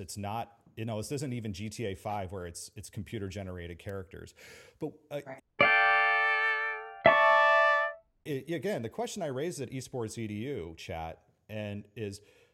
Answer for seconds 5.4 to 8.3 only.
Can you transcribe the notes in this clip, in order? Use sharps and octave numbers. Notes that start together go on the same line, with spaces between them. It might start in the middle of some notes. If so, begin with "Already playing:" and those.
A4 D5 F5 G5
D5 E5 A5 C#6